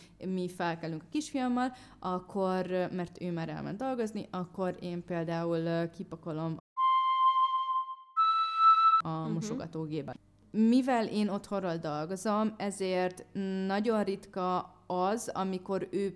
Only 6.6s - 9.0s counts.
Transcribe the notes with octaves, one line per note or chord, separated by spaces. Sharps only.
C6
E6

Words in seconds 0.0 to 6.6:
mi felkelünk a kisfiammal, akkor, mert ő már elment dolgozni, akkor én például kipakolom